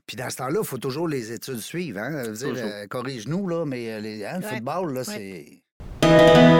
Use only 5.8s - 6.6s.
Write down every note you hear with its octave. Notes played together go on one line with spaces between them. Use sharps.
E3 D#5
E3
E4
B3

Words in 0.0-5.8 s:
Puis dans ce temps-là, il faut toujours les études suivre. Hein? Euh, corrige-nous, là, mais euh, les, hein, le Ouais. football, là, Ouais. c'est.